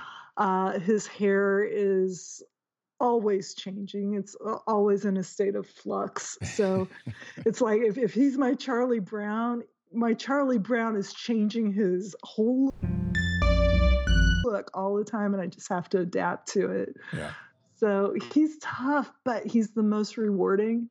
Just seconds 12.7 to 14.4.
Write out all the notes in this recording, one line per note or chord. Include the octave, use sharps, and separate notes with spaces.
C2 G2 F3
F2 A6
A1 D5
B1
G#1 F2 F#6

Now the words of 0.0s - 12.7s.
Uh, his hair is always changing. It's always in a state of flux. So it's like if, if he's my Charlie Brown, my Charlie Brown is changing his whole